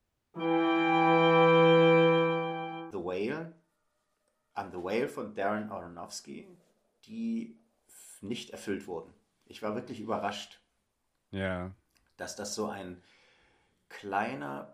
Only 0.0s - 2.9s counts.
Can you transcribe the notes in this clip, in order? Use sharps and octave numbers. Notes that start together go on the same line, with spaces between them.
E3 G5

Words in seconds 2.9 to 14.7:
The Whale, an The Whale von Darren Aronofsky, die nicht erfüllt wurden. Ich war wirklich überrascht, ja. dass das so ein kleiner,